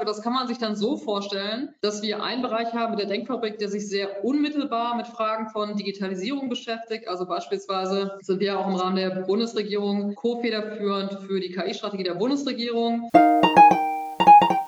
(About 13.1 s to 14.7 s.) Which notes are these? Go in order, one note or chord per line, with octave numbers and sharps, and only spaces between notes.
D#4 A#4 F5
A#5
G#5
G5
A#5
G#5
A#5
G5